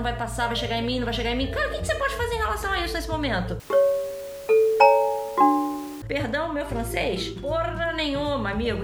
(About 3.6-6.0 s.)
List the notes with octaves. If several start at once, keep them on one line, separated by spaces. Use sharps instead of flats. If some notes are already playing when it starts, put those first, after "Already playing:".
G4 C#5
A4
C#5 G#5 A#5
D4 F#4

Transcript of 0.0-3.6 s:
vai passar, vai chegar em mim, não vai chegar em mim. Cara, o que, que você pode fazer em relação a isso nesse momento?